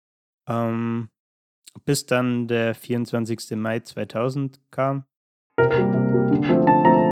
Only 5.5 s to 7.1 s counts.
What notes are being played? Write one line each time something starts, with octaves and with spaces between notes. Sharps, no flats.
C3 A#4
A#4
G3 A#3
C3
G3 A#3
D3
F3 A3 C4
D3 A5
F3 A3 C4 A#5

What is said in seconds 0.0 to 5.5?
Ähm, bis dann der 24. Mai 2000 kam,